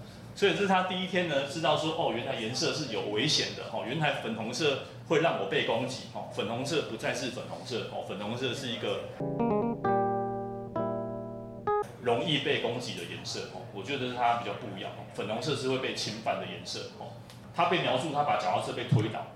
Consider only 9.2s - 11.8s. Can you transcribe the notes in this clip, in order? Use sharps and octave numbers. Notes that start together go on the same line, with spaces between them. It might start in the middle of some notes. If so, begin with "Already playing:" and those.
Already playing: C#3 E3 G3
A#3
G#3
A#3
A#2 G3 G4
A#2 G3 E4
G#4